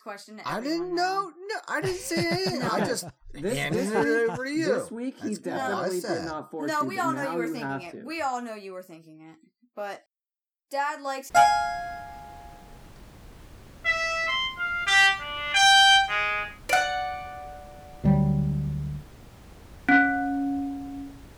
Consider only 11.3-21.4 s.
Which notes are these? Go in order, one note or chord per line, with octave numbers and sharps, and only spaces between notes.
F5 G#5
E5
C6
F5
G4
D4
G5
G#3
D5 F#5
D2 F#3 G3
C#4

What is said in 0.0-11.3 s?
question to I didn't know. No, I didn't say anything. I just This- handed this it week- over to you. This week he That's definitely did not force No, you, we all know you were have thinking it. to. We all know you were thinking it. But Dad likes